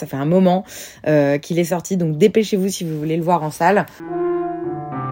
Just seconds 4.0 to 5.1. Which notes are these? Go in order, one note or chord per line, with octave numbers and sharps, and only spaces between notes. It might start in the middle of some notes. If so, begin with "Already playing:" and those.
Already playing: E3
F4
D3
C3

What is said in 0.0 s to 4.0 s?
Ça fait un moment euh, qu'il est sorti, donc dépêchez-vous si vous voulez le voir en salle.